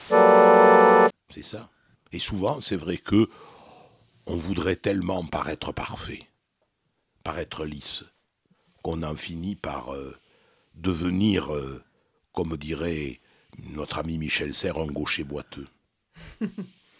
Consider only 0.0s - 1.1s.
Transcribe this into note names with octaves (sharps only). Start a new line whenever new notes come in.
F#3 G3 A#3 A4 B4 D5